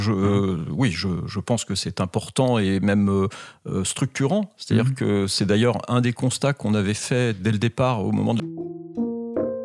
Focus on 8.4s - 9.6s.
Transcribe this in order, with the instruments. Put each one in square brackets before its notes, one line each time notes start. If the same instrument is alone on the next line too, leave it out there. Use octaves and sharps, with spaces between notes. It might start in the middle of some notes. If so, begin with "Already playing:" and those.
Already playing: [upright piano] E3
F4
A#3
C5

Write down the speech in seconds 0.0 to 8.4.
Je, euh, oui, je, pense que c'est important et même euh, euh, structurant. C'est-à-dire mhm. que c'est d'ailleurs un des constats qu'on avait fait dès le départ au moment de